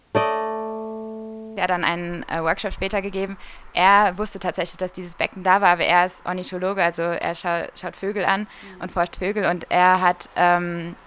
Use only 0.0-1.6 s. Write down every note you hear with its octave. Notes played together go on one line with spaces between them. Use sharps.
A3 D5 D#5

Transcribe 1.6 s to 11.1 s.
Jahr dann einen äh, Workshop später gegeben. Er wusste tatsächlich, dass dieses Becken da war, aber er ist Ornithologe, also er schau, schaut Vögel an mhm. und forscht Vögel und er hat ähm,